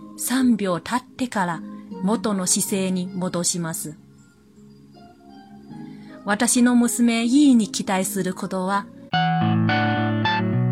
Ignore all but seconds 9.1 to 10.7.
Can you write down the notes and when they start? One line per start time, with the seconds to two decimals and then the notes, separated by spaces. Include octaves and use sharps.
9.13 E3 F#5
9.41 A2
9.69 D4 F#5
9.97 A2
10.25 F#3 A5
10.53 B2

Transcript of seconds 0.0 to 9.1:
3秒経ってから 元の姿勢に戻します。私の娘 E に期待することは